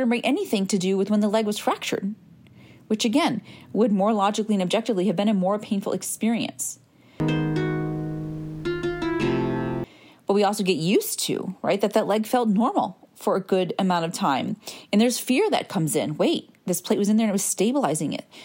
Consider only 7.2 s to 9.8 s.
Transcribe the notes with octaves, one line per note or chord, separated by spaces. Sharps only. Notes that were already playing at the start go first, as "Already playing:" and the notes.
Already playing: D#3 G#3 B3
C5
F#4
F4
F4
E4
C3 F3 A3